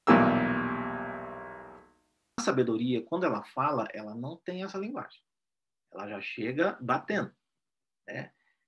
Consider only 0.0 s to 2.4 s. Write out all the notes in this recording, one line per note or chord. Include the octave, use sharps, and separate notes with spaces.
B1 E2 A#2 G3 A#3 E6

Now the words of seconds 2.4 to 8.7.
sabedoria, quando ela fala, ela não tem essa linguagem. Ela já chega batendo. Né?